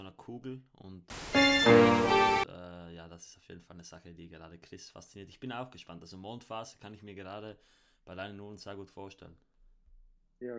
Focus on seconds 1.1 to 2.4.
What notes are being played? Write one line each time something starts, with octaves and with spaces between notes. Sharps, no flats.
C#4 F6 A6 C7
G2 A#2 A#3
G4 A4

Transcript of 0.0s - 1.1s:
einer Kugel und